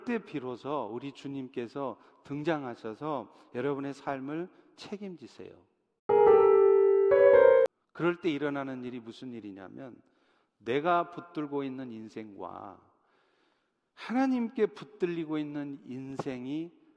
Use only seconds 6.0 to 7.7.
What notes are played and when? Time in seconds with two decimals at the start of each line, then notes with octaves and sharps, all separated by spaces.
6.09 G#4 A#4
6.26 G4 A4
7.11 B4 C#5
7.33 A#4 C5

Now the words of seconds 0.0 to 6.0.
때 비로소 우리 주님께서 등장하셔서 여러분의 삶을 책임지세요.